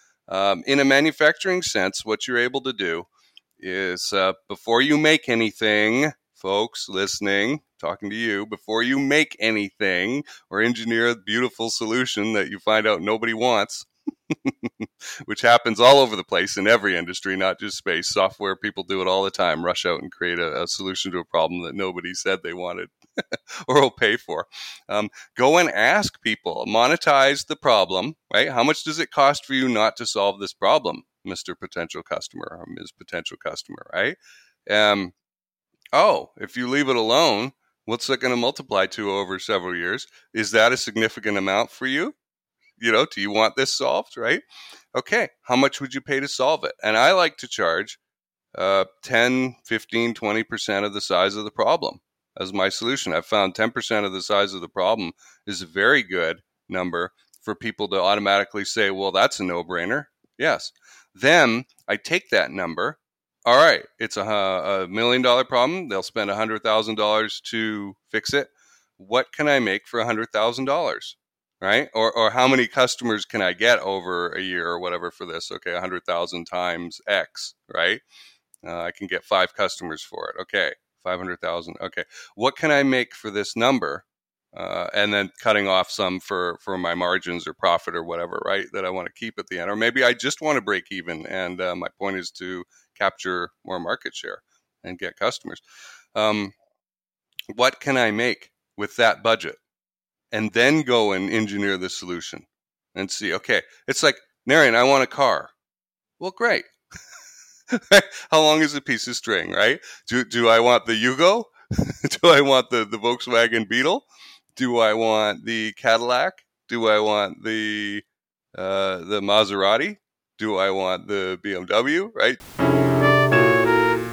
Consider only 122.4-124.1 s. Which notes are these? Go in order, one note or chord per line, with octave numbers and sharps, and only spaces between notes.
F2 C3 C#4 D4 E4 G#4 A4
D5
A#2 E4 F#4 A4 C#5 G#6 E7
A#4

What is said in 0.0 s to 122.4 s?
Um, in a manufacturing sense, what you're able to do is uh, before you make anything, folks listening, talking to you, before you make anything or engineer a beautiful solution that you find out nobody wants, which happens all over the place in every industry, not just space. Software people do it all the time rush out and create a, a solution to a problem that nobody said they wanted or will pay for. Um, go and ask people, monetize the problem, right? How much does it cost for you not to solve this problem, Mr. Potential Customer or Ms. Potential Customer, right? Um, oh, if you leave it alone, what's that going to multiply to over several years? Is that a significant amount for you? You know, do you want this solved, right? Okay, how much would you pay to solve it? And I like to charge uh, 10, 15, 20% of the size of the problem as my solution. I've found 10% of the size of the problem is a very good number for people to automatically say, well, that's a no brainer. Yes. Then I take that number all right, it's a, a million dollar problem. They'll spend a hundred thousand dollars to fix it. What can I make for a hundred thousand dollars? Right? Or, or how many customers can I get over a year or whatever for this? Okay, a hundred thousand times X, right? Uh, I can get five customers for it. Okay, five hundred thousand. Okay, what can I make for this number? Uh, and then cutting off some for for my margins or profit or whatever, right? That I want to keep at the end, or maybe I just want to break even. And uh, my point is to capture more market share and get customers. Um, what can I make with that budget? And then go and engineer the solution and see, okay, it's like, Narayan, I want a car. Well, great. How long is a piece of string, right? Do, do I want the Yugo? do I want the, the Volkswagen Beetle? Do I want the Cadillac? Do I want the uh, the Maserati? Do I want the BMW, right?